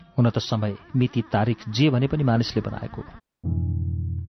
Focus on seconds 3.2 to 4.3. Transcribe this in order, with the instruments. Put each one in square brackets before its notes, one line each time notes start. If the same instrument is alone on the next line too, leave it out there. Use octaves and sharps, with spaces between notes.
[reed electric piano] F2 G#2 B2 D3 E3